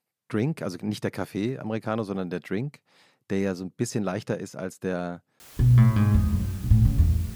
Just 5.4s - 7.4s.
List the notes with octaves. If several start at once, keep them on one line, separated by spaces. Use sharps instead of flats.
B2
A2
G#2
E2
F#2
B2
A2
C#3
E2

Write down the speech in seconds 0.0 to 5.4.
Drink, also nicht der Kaffee Americano, sondern der Drink, der ja so ein bisschen leichter ist als der